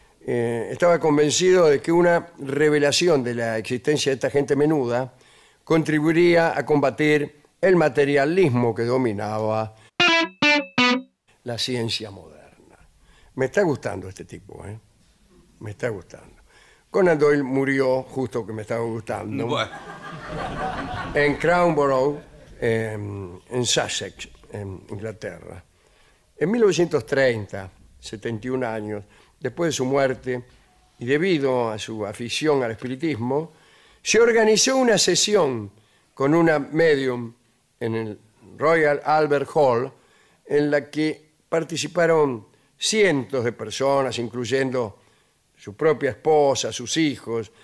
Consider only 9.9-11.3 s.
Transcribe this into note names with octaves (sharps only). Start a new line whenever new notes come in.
F4
E4
D4
B3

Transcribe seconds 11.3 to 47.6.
la ciencia moderna. Me está gustando este tipo, ¿eh? Me está gustando. Conan Doyle murió justo que me estaba gustando bueno. en Crownborough, eh, en Sussex, en Inglaterra. En 1930, 71 años, después de su muerte y debido a su afición al espiritismo, se organizó una sesión con una medium en el Royal Albert Hall en la que participaron cientos de personas, incluyendo su propia esposa, sus hijos.